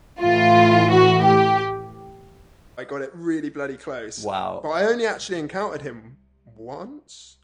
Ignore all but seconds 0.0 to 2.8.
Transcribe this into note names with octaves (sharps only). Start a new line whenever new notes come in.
A2 E3 F4
F#4
G4